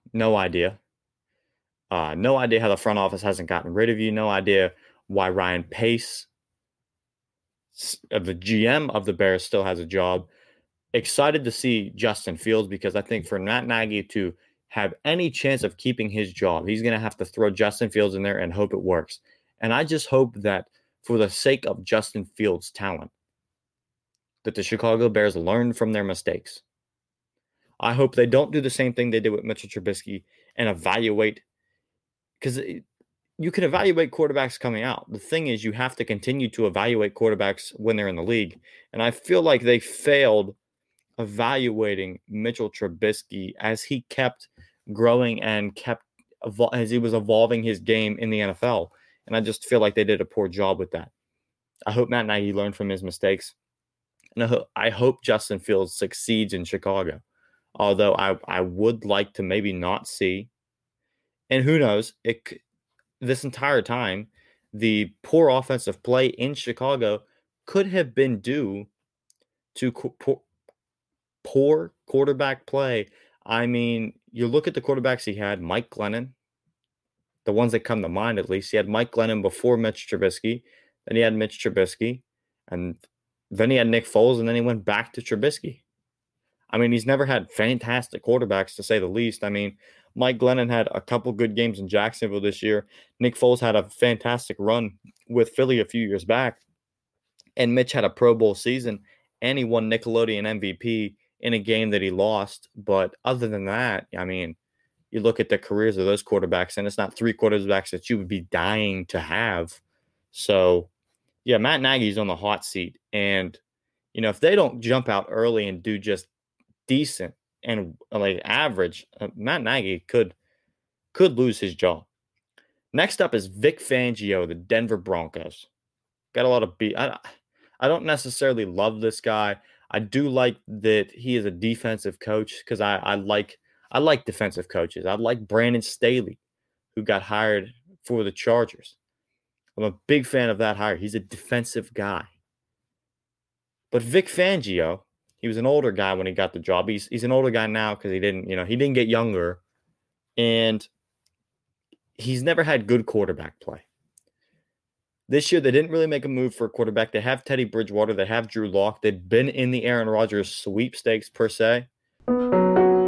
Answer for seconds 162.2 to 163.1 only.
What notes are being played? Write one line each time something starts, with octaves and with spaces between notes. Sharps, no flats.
B3
F#3
F#4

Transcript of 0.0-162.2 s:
No idea. Uh, no idea how the front office hasn't gotten rid of you. No idea why Ryan Pace, the GM of the Bears, still has a job. Excited to see Justin Fields because I think for Matt Nagy to have any chance of keeping his job, he's going to have to throw Justin Fields in there and hope it works. And I just hope that for the sake of Justin Fields' talent, that the Chicago Bears learn from their mistakes. I hope they don't do the same thing they did with Mitchell Trubisky and evaluate because you can evaluate quarterbacks coming out. The thing is, you have to continue to evaluate quarterbacks when they're in the league. And I feel like they failed evaluating Mitchell Trubisky as he kept growing and kept as he was evolving his game in the NFL. And I just feel like they did a poor job with that. I hope Matt Nagy learned from his mistakes. And I, ho- I hope Justin Fields succeeds in Chicago. Although I, I would like to maybe not see. And who knows, it this entire time, the poor offensive play in Chicago could have been due to poor quarterback play. I mean, you look at the quarterbacks he had Mike Glennon, the ones that come to mind at least. He had Mike Glennon before Mitch Trubisky, then he had Mitch Trubisky, and then he had Nick Foles, and then he went back to Trubisky. I mean, he's never had fantastic quarterbacks to say the least. I mean, Mike Glennon had a couple good games in Jacksonville this year. Nick Foles had a fantastic run with Philly a few years back. And Mitch had a Pro Bowl season and he won Nickelodeon MVP in a game that he lost. But other than that, I mean, you look at the careers of those quarterbacks, and it's not three quarterbacks that you would be dying to have. So, yeah, Matt Nagy's on the hot seat. And, you know, if they don't jump out early and do just decent, and like average, uh, Matt Nagy could could lose his job. Next up is Vic Fangio, the Denver Broncos. Got a lot of beat. I, I don't necessarily love this guy. I do like that he is a defensive coach because I, I like I like defensive coaches. I like Brandon Staley, who got hired for the Chargers. I'm a big fan of that hire. He's a defensive guy. But Vic Fangio, he was an older guy when he got the job. He's he's an older guy now because he didn't, you know, he didn't get younger, and he's never had good quarterback play. This year, they didn't really make a move for a quarterback. They have Teddy Bridgewater. They have Drew Lock. They've been in the Aaron Rodgers sweepstakes per se,